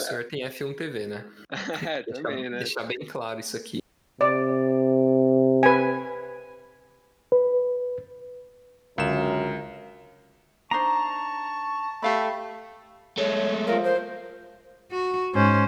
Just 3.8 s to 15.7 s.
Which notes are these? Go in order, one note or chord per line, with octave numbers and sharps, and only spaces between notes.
C3 D5
B4 G#5
B4
C#2 F#2 D3 A#4 F5 E7
D4 D#4 C5 A5 A#5 C#6
A3 G4 F5 B5
G#3 A3 C#5
F3 A#4 F5
A#4 C5
F#4
G#2 C#4 C5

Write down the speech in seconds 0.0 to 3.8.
senhor tem F1 TV, né? É, também, deixar, né? Deixar bem claro isso aqui.